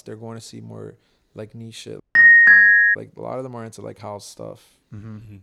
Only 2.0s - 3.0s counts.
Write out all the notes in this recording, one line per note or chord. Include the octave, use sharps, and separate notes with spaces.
A#6
G#6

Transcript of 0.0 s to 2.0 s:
They're going to see more like niche shit.